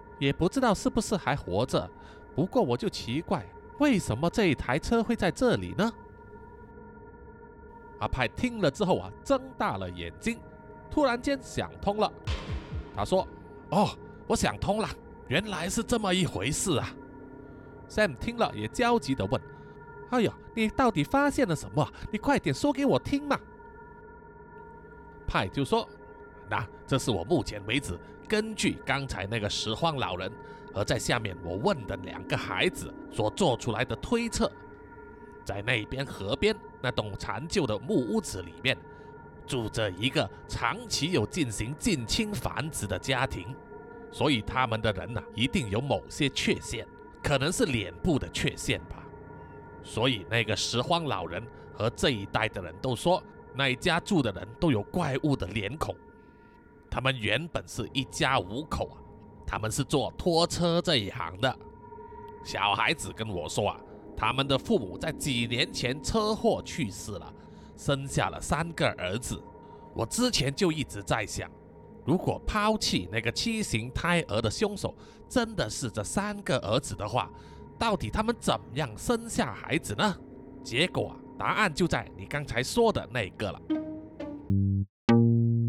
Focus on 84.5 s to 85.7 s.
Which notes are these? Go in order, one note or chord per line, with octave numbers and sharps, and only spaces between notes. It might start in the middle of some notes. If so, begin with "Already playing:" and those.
Already playing: G2
A#2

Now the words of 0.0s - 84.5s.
也不知道是不是还活着。不过我就奇怪，为什么这一台车会在这里呢？阿派听了之后啊，睁大了眼睛，突然间想通了。他说：“哦，我想通了，原来是这么一回事啊。”Sam 听了也焦急地问：“哎呀，你到底发现了什么？你快点说给我听嘛！”派就说：“那这是我目前为止根据刚才那个拾荒老人和在下面我问的两个孩子所做出来的推测，在那边河边那栋残旧的木屋子里面，住着一个长期有进行近亲繁殖的家庭，所以他们的人呐一定有某些缺陷，可能是脸部的缺陷吧。所以那个拾荒老人和这一代的人都说。”那一家住的人都有怪物的脸孔，他们原本是一家五口啊，他们是做拖车这一行的。小孩子跟我说啊，他们的父母在几年前车祸去世了，生下了三个儿子。我之前就一直在想，如果抛弃那个畸形胎儿的凶手真的是这三个儿子的话，到底他们怎么样生下孩子呢？结果。答案就在你刚才说的那个了。